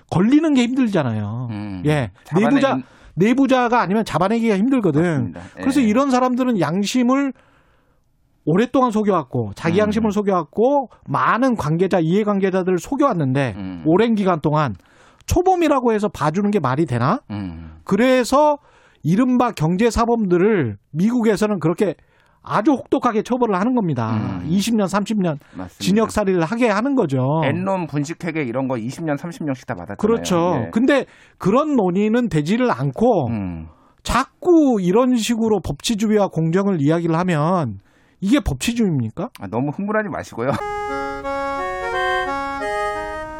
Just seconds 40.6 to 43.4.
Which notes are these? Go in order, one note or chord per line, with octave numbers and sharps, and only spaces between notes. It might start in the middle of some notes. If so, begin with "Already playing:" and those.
Already playing: G#4
C#4
C#4 C#5
F#4
A#4
F#4 C5
C#4 C#5
G#4 D#5
D#4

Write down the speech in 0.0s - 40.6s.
걸리는 게 힘들잖아요. 음. 예, 내부자 내부자가 아니면 잡아내기가 힘들거든. 맞습니다. 그래서 예. 이런 사람들은 양심을 오랫동안 속여왔고 자기 음. 양심을 속여왔고 많은 관계자 이해관계자들을 속여왔는데 음. 오랜 기간 동안 초범이라고 해서 봐주는 게 말이 되나? 음. 그래서 이른바 경제 사범들을 미국에서는 그렇게 아주 혹독하게 처벌을 하는 겁니다. 음. 20년, 30년 맞습니다. 징역살이를 하게 하는 거죠. 엔론 분식회계 이런 거 20년, 30년씩 다 받았잖아요. 그렇죠. 예. 근데 그런 논의는 되지를 않고 음. 자꾸 이런 식으로 법치주의와 공정을 이야기를 하면 이게 법치주의입니까? 아, 너무 흥분하지 마시고요.